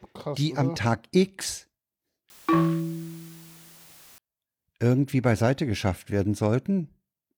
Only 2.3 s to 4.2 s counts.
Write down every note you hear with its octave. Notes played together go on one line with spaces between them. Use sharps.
E3 E4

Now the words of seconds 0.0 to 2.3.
krass, die oder? am Tag X